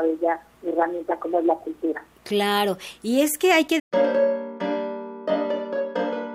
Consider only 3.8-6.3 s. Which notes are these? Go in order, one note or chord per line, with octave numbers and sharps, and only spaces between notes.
G3 A#3 D4 C#5
C5
C#5
G3 A#3 D4
G3 A#3 D4 D#5
D5
C#5
G3 A#3 D4 C5
B4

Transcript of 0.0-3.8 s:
bella herramienta como es la cultura. Claro, y es que hay que